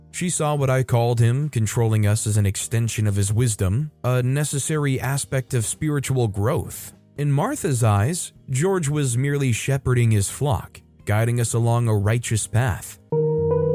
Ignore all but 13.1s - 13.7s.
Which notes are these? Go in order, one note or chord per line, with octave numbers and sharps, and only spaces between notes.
D#3 A#4
F#2
B4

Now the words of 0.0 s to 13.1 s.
She saw what I called him controlling us as an extension of his wisdom, a necessary aspect of spiritual growth. In Martha's eyes, George was merely shepherding his flock, guiding us along a righteous path.